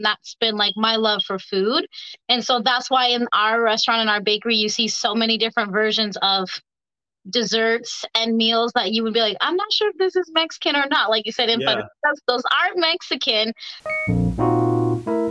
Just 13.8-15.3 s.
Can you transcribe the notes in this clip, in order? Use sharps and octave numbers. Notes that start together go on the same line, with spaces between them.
D#5 C#7
A#1 F2
A#2 C4 D#4 F4 F#4
A3 E4 A#4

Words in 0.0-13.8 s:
that's been like my love for food. And so that's why in our restaurant and our bakery, you see so many different versions of desserts and meals that you would be like, I'm not sure if this is Mexican or not. Like you said, in Yeah. empanadas, those aren't Mexican.